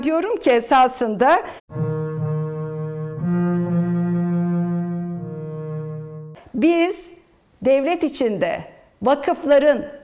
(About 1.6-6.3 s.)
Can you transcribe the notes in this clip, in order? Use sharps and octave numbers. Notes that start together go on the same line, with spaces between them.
D#3
D#3
F3
F3
D#3